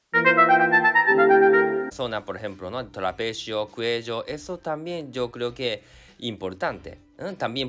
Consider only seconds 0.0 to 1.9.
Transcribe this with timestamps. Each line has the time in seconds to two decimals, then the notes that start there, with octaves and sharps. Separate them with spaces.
0.14 E3 A#3 F4 A#4
0.25 C5
0.38 E5
0.49 G5
0.60 G5
0.72 A5
0.84 A5
0.95 A#5
1.06 D3 A3 C4 E4 G4 A5
1.18 F5
1.30 G5
1.42 G5
1.53 A#4